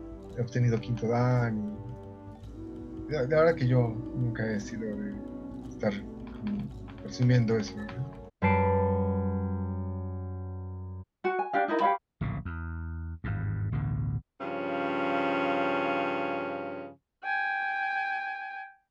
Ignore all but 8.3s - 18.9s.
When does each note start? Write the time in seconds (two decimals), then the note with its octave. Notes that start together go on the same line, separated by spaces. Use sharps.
8.42 F#2 G3 B4 A5 C7 D7
11.24 F#4 F#5
11.39 G#5
11.53 D4 G4 F5
11.68 D#4 E4 A#4 D#5
11.80 G4 C#5 F5 B5
12.21 D1 A#1 A#2 C#3
12.45 E2
13.24 G#1 E2 G2
13.72 A1 D2 B2 D3
14.41 G2 C#3 F3 C#4
17.24 G5 G#5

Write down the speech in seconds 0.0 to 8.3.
obtenido quinto dan y de, verdad que yo nunca he sido de estar presumiendo eso